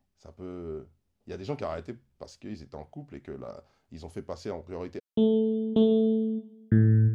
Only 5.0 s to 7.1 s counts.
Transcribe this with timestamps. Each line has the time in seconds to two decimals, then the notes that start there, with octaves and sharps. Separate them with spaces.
5.17 A3
5.76 A3
6.72 A2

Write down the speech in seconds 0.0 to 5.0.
ça peut. Il y a des gens qui ont arrêté parce qu'ils étaient en couple et que là, ils ont fait passer en priorité.